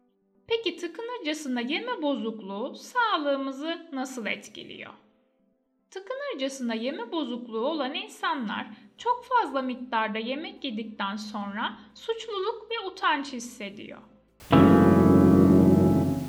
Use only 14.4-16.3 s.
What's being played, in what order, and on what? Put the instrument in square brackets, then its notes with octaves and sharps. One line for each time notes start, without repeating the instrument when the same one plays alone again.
[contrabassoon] G#1 [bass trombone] F#2 [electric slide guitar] C#3 E3 A3